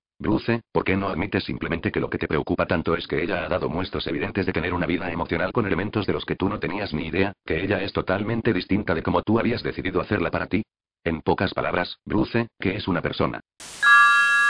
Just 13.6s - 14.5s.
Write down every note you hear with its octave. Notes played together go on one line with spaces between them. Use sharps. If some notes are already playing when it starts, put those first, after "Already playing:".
D6 F6 G#6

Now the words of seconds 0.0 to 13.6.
Bruce, ¿por qué no admites simplemente que lo que te preocupa tanto es que ella ha dado muestras evidentes de tener una vida emocional con elementos de los que tú no tenías ni idea, que ella es totalmente distinta de como tú habías decidido hacerla para ti? En pocas palabras, Bruce, que es una persona.